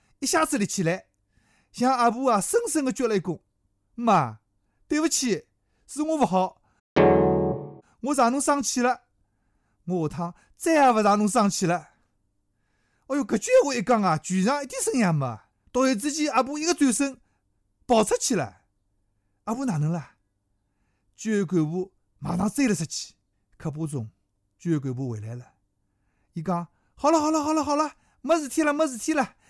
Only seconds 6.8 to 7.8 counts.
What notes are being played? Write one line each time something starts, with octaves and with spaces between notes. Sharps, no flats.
E2 D3 F#3 G#3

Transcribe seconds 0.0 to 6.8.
一下子立起来，向阿婆啊深深个鞠了一躬。妈，对勿起，是我勿好，